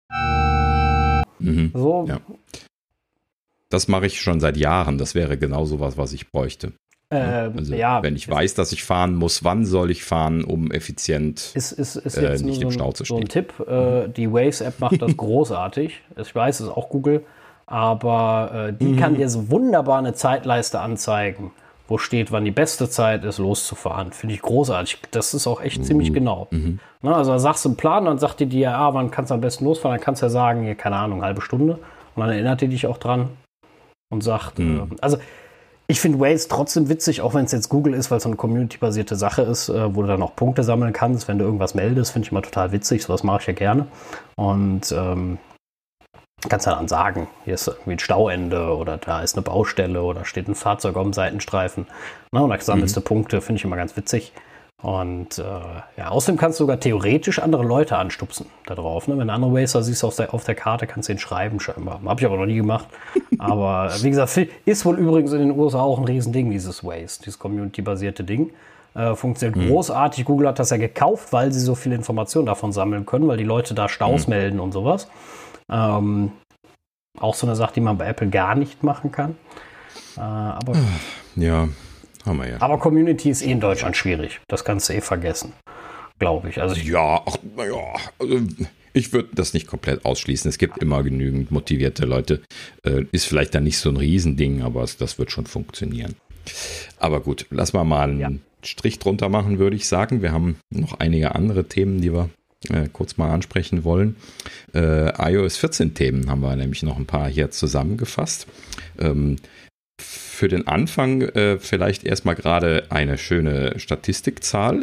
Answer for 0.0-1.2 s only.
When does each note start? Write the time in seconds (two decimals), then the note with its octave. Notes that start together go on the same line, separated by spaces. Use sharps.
0.12 D2 A#2 F#5 G5 E6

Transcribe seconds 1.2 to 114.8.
Mhm. So. Ja. Das mache ich schon seit Jahren. Das wäre genau so was, was ich bräuchte. Äh, also, ja, wenn ich weiß, dass ich fahren muss, wann soll ich fahren, um effizient ist, ist, ist äh, nicht im Stau zu stehen? So ein Tipp, äh, die Waze-App macht das großartig. Ich weiß, es ist auch Google, aber äh, die mhm. kann dir so wunderbar eine Zeitleiste anzeigen, wo steht, wann die beste Zeit ist, loszufahren. Finde ich großartig. Das ist auch echt mhm. ziemlich genau. Mhm. Na, also da sagst du einen Plan, dann sagt die dir, ja, ah, wann kannst du am besten losfahren? Dann kannst du ja sagen, hier, keine Ahnung, halbe Stunde. Und dann erinnert die dich auch dran und sagt, mhm. äh, also ich finde Waze trotzdem witzig, auch wenn es jetzt Google ist, weil es so eine community-basierte Sache ist, äh, wo du dann auch Punkte sammeln kannst, wenn du irgendwas meldest, finde ich immer total witzig. Sowas mache ich ja gerne. Und ähm, kannst ja dann sagen, hier ist irgendwie ein Stauende oder da ist eine Baustelle oder steht ein Fahrzeug auf dem Seitenstreifen. Na, und da sammelst mhm. du Punkte, finde ich immer ganz witzig. Und äh, ja, außerdem kannst du sogar theoretisch andere Leute anstupsen da drauf. Ne? Wenn du andere Racer siehst auf der, auf der Karte, kannst du ihn schreiben scheinbar. Habe ich aber noch nie gemacht. aber wie gesagt, ist wohl übrigens in den USA auch ein Riesending, dieses Waze, dieses community-basierte Ding. Äh, funktioniert mhm. großartig. Google hat das ja gekauft, weil sie so viele Informationen davon sammeln können, weil die Leute da Staus mhm. melden und sowas. Ähm, auch so eine Sache, die man bei Apple gar nicht machen kann. Äh, aber ja, haben wir ja. Aber Community ist eh in Deutschland schwierig. Das kannst du eh vergessen. Glaube ich. Also ich ja, ach, naja. Also ich würde das nicht komplett ausschließen. Es gibt immer genügend motivierte Leute. Äh, ist vielleicht dann nicht so ein Riesending, aber das wird schon funktionieren. Aber gut, lass mal mal einen ja. Strich drunter machen, würde ich sagen. Wir haben noch einige andere Themen, die wir äh, kurz mal ansprechen wollen. Äh, iOS 14 Themen haben wir nämlich noch ein paar hier zusammengefasst. Ähm, für den Anfang äh, vielleicht erstmal gerade eine schöne Statistikzahl.